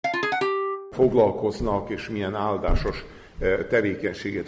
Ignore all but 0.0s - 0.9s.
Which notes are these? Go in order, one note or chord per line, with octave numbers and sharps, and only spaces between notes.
F5
F4
G#4
F#5
G4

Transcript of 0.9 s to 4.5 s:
foglalkoznak, és milyen áldásos tevékenységet